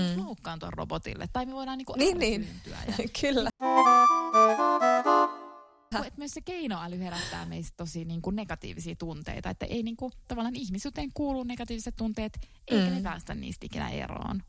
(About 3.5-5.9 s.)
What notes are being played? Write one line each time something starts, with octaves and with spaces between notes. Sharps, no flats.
C4 E4
C6
B3 D6
E4
A3 D6
G#5
D4 F4
B3 E5
D4 F4 G#4